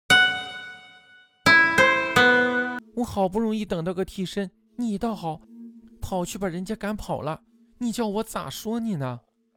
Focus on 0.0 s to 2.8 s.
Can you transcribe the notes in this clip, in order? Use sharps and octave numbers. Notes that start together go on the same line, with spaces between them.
F#5
E4
C5
B3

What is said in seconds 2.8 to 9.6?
我好不容易等到个替身。”你倒好，跑去把人家赶跑了，你叫我咋说你呢？